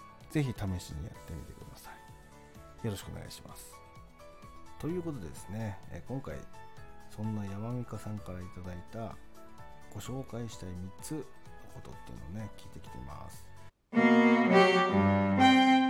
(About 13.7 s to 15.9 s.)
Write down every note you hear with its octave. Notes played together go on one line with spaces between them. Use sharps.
B2 A#3
F#3 G4
G2
C4 G5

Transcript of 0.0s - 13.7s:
ぜひ試しにやってみてください。よろしくお願いします。ということでですね、え今回、そんな山美香さんからいただいた ご紹介したい3つの ことっていうのをね、聞いてきてます。